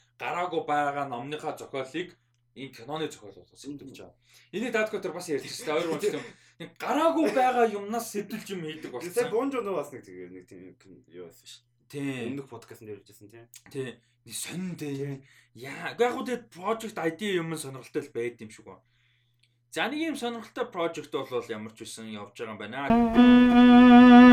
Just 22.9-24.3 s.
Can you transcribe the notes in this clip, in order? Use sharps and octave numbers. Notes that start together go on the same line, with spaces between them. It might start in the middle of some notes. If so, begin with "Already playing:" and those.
Already playing: A#3
B3
B3